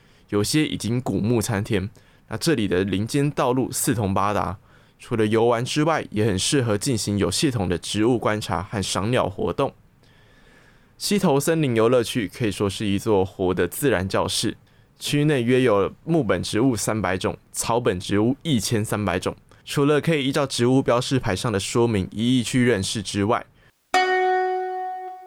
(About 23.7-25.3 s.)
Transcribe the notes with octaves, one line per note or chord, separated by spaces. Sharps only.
F#4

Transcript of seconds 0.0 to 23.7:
有些已经古木参天。那这里的林间道路四通八达，除了游玩之外，也很适合进行有系统的植物观察和赏鸟活动。溪头森林游乐区可以说是一座活的自然教室，区内约有木本植物三百种，草本植物一千三百种。除了可以依照植物标示牌上的说明一一去认识之外，